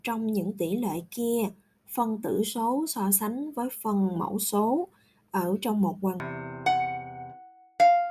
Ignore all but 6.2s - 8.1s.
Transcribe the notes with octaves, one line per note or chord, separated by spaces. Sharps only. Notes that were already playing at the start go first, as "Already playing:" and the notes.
Already playing: E2 C3
F#5
F5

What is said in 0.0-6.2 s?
trong những tỷ lệ kia, phân tử số so sánh với phân mẫu số ở trong một quan